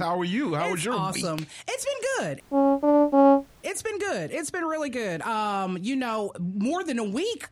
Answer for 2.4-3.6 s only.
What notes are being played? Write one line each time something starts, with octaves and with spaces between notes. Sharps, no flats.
C#4
D4
C#4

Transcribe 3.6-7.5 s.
It's been good. It's been really good. Um, you know, more than a week.